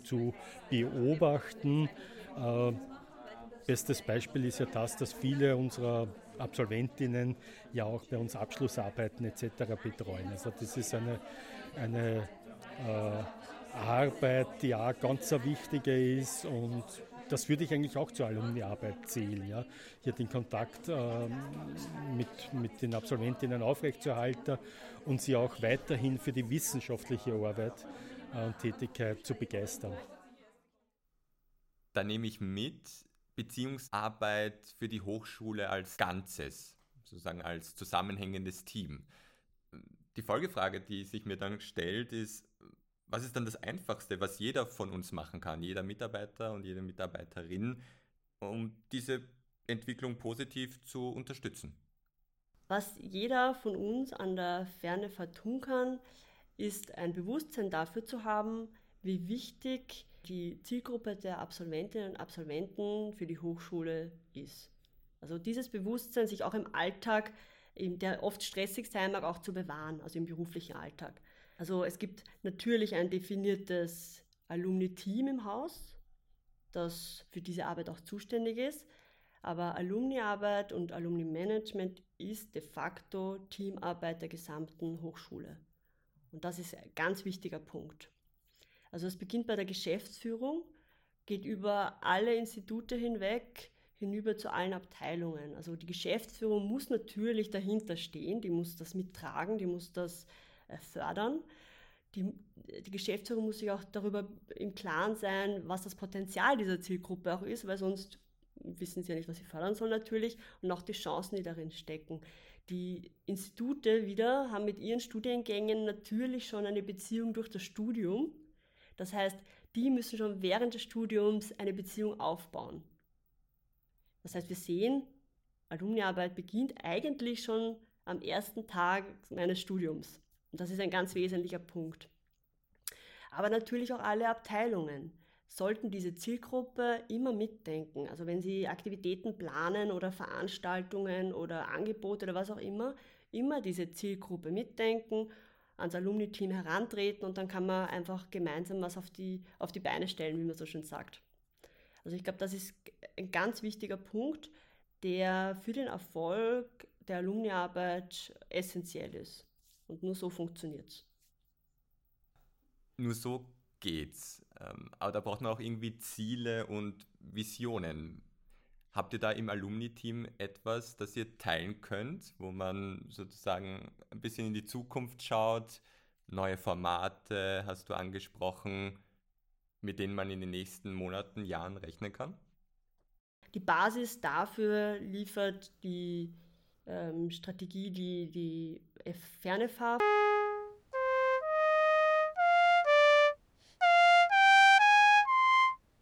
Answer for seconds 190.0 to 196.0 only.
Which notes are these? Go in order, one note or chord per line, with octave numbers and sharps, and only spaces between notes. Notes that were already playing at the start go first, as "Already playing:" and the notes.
Already playing: G#4
C5
D#5
F5
D5
F5
G5
G#5
C6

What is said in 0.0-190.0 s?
zu beobachten. Äh, bestes Beispiel ist ja das, dass viele unserer Absolventinnen ja auch bei uns Abschlussarbeiten etc. betreuen. Also das ist eine, eine äh, Arbeit, die auch ganz eine wichtige ist und das würde ich eigentlich auch zur Alumniarbeit zählen, ja? hier den Kontakt ähm, mit, mit den Absolventinnen aufrechtzuerhalten und sie auch weiterhin für die wissenschaftliche Arbeit äh, und Tätigkeit zu begeistern. Da nehme ich mit Beziehungsarbeit für die Hochschule als Ganzes, sozusagen als zusammenhängendes Team. Die Folgefrage, die sich mir dann stellt, ist, was ist dann das Einfachste, was jeder von uns machen kann, jeder Mitarbeiter und jede Mitarbeiterin, um diese Entwicklung positiv zu unterstützen? Was jeder von uns an der Ferne vertun kann, ist ein Bewusstsein dafür zu haben, wie wichtig die Zielgruppe der Absolventinnen und Absolventen für die Hochschule ist. Also dieses Bewusstsein, sich auch im Alltag, der oft stressig sein mag, auch zu bewahren, also im beruflichen Alltag. Also es gibt natürlich ein definiertes Alumni-Team im Haus, das für diese Arbeit auch zuständig ist. Aber Alumni-Arbeit und Alumni-Management ist de facto Teamarbeit der gesamten Hochschule. Und das ist ein ganz wichtiger Punkt. Also es beginnt bei der Geschäftsführung, geht über alle Institute hinweg, hinüber zu allen Abteilungen. Also die Geschäftsführung muss natürlich dahinter stehen, die muss das mittragen, die muss das äh, fördern. Die, die, Geschäftsführung muss sich auch darüber im Klaren sein, was das Potenzial dieser Zielgruppe auch ist, weil sonst wissen sie ja nicht, was sie fördern sollen natürlich und auch die Chancen, die darin stecken. Die Institute wieder haben mit ihren Studiengängen natürlich schon eine Beziehung durch das Studium. Das heißt, die müssen schon während des Studiums eine Beziehung aufbauen. Das heißt, wir sehen, Alumniarbeit beginnt eigentlich schon am ersten Tag meines Studiums. Und das ist ein ganz wesentlicher Punkt. Aber natürlich auch alle Abteilungen sollten diese Zielgruppe immer mitdenken. Also wenn sie Aktivitäten planen oder Veranstaltungen oder Angebote oder was auch immer, immer diese Zielgruppe mitdenken, ans Alumni-Team herantreten und dann kann man einfach gemeinsam was auf die, auf die Beine stellen, wie man so schön sagt. Also ich glaube, das ist ein ganz wichtiger Punkt, der für den Erfolg der Alumni-Arbeit essentiell ist. Und nur so funktioniert es. Nur so geht's. Ähm, aber da braucht man auch irgendwie Ziele und Visionen. Habt ihr da im Alumni-Team etwas, das ihr teilen könnt, wo man sozusagen ein bisschen in die Zukunft schaut? Neue Formate hast du angesprochen, mit denen man in den nächsten Monaten, Jahren rechnen kann? Die Basis dafür liefert die ähm, Strategie, die die Fernefahr